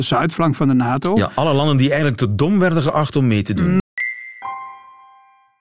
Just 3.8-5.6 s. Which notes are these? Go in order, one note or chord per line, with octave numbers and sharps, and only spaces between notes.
B6 C7
G5 C6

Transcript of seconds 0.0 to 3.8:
zuidflank van de NATO. Ja, alle landen die eigenlijk te dom werden geacht om mee te doen.